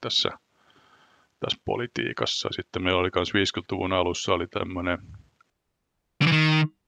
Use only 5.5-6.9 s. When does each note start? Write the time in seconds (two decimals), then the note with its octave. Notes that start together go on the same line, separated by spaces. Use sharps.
6.22 D3
6.27 E3
6.32 D#3